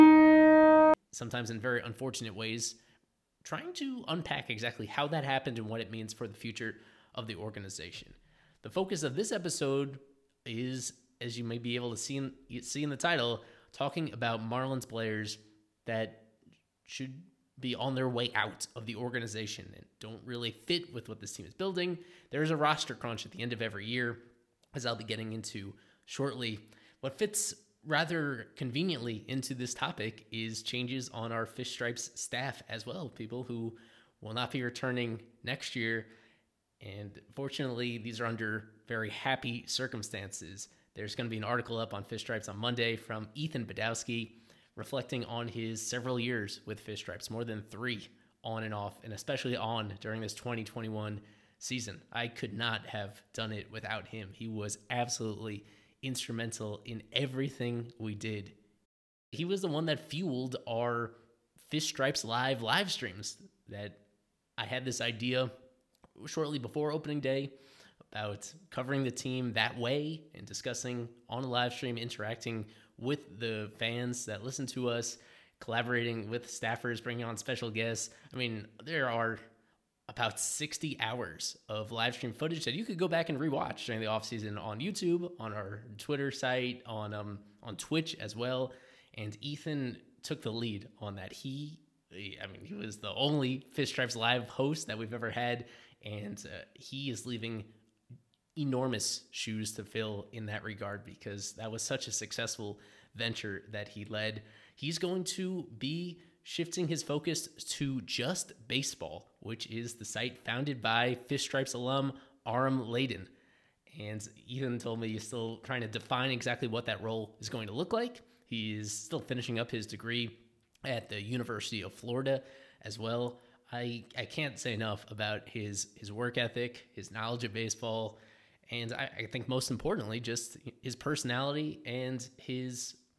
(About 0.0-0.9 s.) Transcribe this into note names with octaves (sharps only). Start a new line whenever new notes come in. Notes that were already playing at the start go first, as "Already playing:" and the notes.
Already playing: D#4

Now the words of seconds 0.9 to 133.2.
sometimes in very unfortunate ways. Trying to unpack exactly how that happened and what it means for the future of the organization. The focus of this episode is, as you may be able to see in, see in the title, talking about Marlins players that should be on their way out of the organization and don't really fit with what this team is building. There's a roster crunch at the end of every year, as I'll be getting into shortly. What fits rather conveniently into this topic is changes on our Fish Stripes staff as well. People who will not be returning next year. And fortunately, these are under very happy circumstances. There's going to be an article up on Fish Stripes on Monday from Ethan Badowski reflecting on his several years with Fish Stripes, more than three on and off, and especially on during this 2021 season. I could not have done it without him. He was absolutely instrumental in everything we did. He was the one that fueled our Fish Stripes live live streams that I had this idea shortly before opening day about covering the team that way and discussing on a live stream, interacting with the fans that listen to us, collaborating with staffers, bringing on special guests. I mean, there are about 60 hours of live stream footage that you could go back and rewatch during the offseason on YouTube, on our Twitter site, on um on Twitch as well. And Ethan took the lead on that. He I mean, he was the only Fish Stripes live host that we've ever had, and uh, he is leaving enormous shoes to fill in that regard because that was such a successful venture that he led. He's going to be shifting his focus to just baseball, which is the site founded by Fish Stripes alum Aram Leighton. And Ethan told me he's still trying to define exactly what that role is going to look like. He's still finishing up his degree at the University of Florida as well. I, I can't say enough about his his work ethic, his knowledge of baseball, and I, I think most importantly, just his personality and his